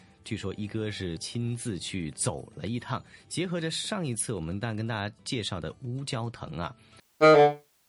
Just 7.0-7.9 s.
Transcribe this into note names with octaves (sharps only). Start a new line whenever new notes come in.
D#3
D3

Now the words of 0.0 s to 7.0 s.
据说一哥是亲自去走了一趟，结合着上一次我们大跟大家介绍的乌蛟藤啊，